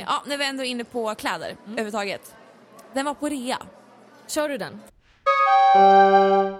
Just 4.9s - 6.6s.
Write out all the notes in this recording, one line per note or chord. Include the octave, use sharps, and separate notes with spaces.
C#5 D#6
G5
G3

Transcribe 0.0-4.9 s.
Ja, när vi ändå är inne på kläder Mm. överhuvudtaget. Den var på rea. Kör du den?